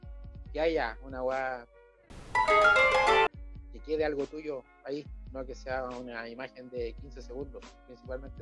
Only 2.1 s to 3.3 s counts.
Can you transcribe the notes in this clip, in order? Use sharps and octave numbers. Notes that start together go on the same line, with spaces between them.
B5
D#4 G#4
G#5 F6
C5 D5
C5 G#5
F4 G4 A4 D5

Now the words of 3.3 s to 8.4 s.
que quede algo tuyo ahí, no que sea una imagen de 15 segundos, principalmente